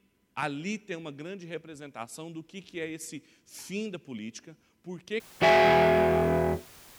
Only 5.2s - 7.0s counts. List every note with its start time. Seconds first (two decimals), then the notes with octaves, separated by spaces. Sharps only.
5.42 E2 B3 F#4 G#4 E5 G#5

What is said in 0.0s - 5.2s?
ali tem uma grande representação do que, que é esse fim da política, por que,